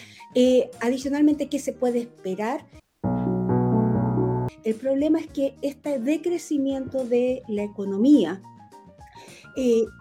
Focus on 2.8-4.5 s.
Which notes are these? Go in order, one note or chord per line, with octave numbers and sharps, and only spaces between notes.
B1
F#3
B2
A3
B1
F#3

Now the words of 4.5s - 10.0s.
El problema es que este decrecimiento de la economía eh,